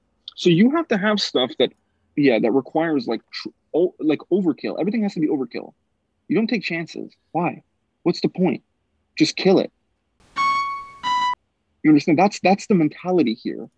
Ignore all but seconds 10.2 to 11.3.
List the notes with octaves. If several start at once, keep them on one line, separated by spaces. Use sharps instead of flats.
C#6
B5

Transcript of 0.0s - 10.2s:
So you have to have stuff that yeah that requires like tr- o- like overkill. Everything has to be overkill. You don't take chances. Why? What's the point? Just kill it